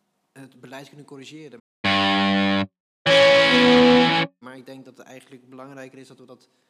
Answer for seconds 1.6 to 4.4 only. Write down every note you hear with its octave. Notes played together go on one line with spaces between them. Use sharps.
G2
E3 C#4 C#5
B3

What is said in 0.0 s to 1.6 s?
het beleid kunnen corrigeren.